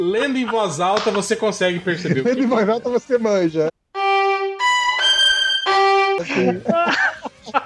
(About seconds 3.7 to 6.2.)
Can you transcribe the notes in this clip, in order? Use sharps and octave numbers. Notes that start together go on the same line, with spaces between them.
G4
B5
G6
G4